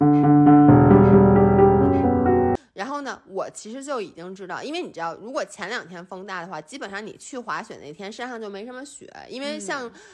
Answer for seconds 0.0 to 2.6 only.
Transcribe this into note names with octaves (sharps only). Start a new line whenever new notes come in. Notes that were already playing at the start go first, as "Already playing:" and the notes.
D3
D3
D3
E1
G3
G3
G4
G4
F#2
B3
F#4